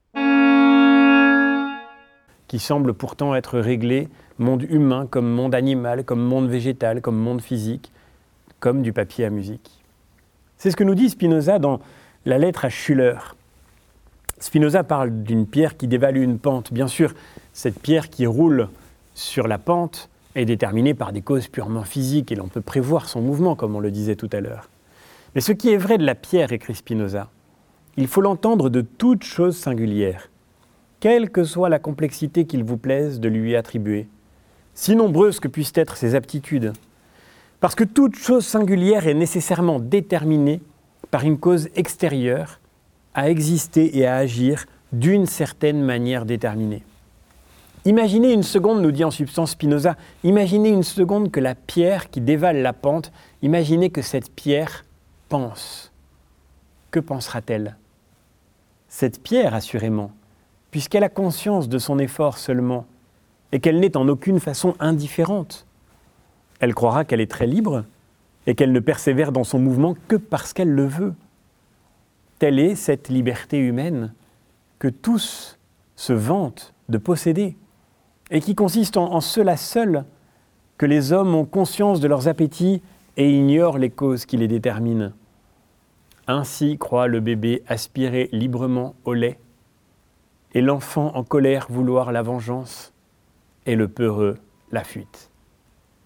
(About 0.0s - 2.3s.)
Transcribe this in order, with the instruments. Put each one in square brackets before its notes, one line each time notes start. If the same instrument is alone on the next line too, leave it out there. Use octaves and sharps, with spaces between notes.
[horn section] A#3 C#4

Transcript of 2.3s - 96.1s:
qui semble pourtant être réglé monde humain comme monde animal, comme monde végétal, comme monde physique, comme du papier à musique. C'est ce que nous dit Spinoza dans la lettre à Schuller. Spinoza parle d'une pierre qui dévalue une pente. Bien sûr, cette pierre qui roule sur la pente est déterminée par des causes purement physiques et l'on peut prévoir son mouvement, comme on le disait tout à l'heure. Mais ce qui est vrai de la pierre, écrit Spinoza, il faut l'entendre de toute chose singulière, quelle que soit la complexité qu'il vous plaise de lui attribuer si nombreuses que puissent être ses aptitudes. Parce que toute chose singulière est nécessairement déterminée par une cause extérieure à exister et à agir d'une certaine manière déterminée. Imaginez une seconde, nous dit en substance Spinoza, imaginez une seconde que la pierre qui dévale la pente, imaginez que cette pierre pense. Que pensera-t-elle? Cette pierre, assurément, puisqu'elle a conscience de son effort seulement, et qu'elle n'est en aucune façon indifférente. Elle croira qu'elle est très libre et qu'elle ne persévère dans son mouvement que parce qu'elle le veut. Telle est cette liberté humaine que tous se vantent de posséder et qui consiste en, cela seul que les hommes ont conscience de leurs appétits et ignorent les causes qui les déterminent. Ainsi croit le bébé aspirer librement au lait et l'enfant en colère vouloir la vengeance et le peureux la fuite.